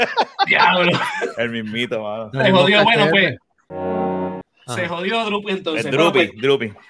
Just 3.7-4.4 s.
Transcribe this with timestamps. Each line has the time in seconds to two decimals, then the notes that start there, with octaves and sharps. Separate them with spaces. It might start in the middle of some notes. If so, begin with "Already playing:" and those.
Already playing: F#2 D#3 F#3
3.84 A3
3.95 C4
4.20 C#4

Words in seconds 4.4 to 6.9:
Se jodió Drupi entonces. El Drupi, pues, Drupi.